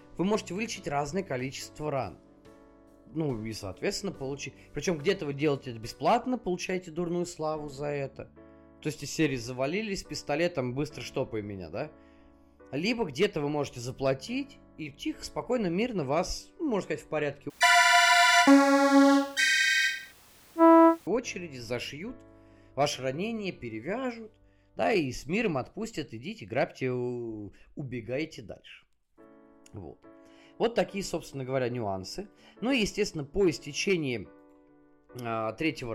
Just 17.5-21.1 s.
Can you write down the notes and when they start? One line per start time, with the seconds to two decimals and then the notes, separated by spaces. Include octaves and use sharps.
17.61 F5 B5 F#6 A6 B6 D7
18.47 C#4
19.37 G6 A#6 B6 C#7 D#7
20.58 E4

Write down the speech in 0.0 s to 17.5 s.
вы можете вылечить разное количество ран. Ну, и, соответственно, получить... Причем где-то вы делаете это бесплатно, получаете дурную славу за это. То есть из серии завалились пистолетом, быстро штопай меня, да? Либо где-то вы можете заплатить, и тихо, спокойно, мирно вас, ну, можно сказать, в порядке